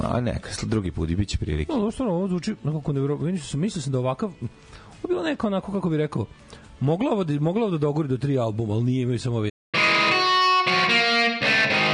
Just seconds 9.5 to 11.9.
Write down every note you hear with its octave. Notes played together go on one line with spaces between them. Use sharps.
E3 G#3
F#4
F3 F#4
A#3
C#2 A3
G#2 D#3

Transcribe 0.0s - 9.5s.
A neka, drugi put i bit će prilike. No, stvarno, ovo zvuči nekako nevjerojatno. Mislio sam, da ovakav, ovo je bilo neko onako, kako bi rekao, moglo ovo da, moglo ovo da dogori do tri albuma, ali nije imaju samo ovaj